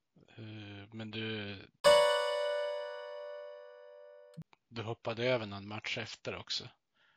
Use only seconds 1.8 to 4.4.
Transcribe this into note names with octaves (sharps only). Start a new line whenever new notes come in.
B4 C#5 D5 F#5 A#5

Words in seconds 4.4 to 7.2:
du hoppade över någon match efter också?